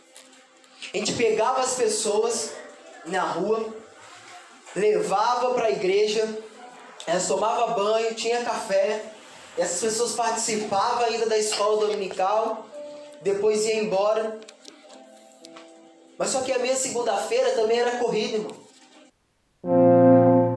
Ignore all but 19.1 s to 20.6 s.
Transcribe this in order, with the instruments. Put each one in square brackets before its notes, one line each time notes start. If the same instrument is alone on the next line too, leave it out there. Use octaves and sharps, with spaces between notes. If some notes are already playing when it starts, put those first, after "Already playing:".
[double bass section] A#2 C4 [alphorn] F3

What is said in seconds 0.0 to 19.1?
A gente pegava as pessoas na rua, levava para a igreja, elas tomavam banho, tinha café, essas pessoas participavam ainda da escola dominical, depois ia embora. Mas só que a minha segunda-feira também era corrida, irmão.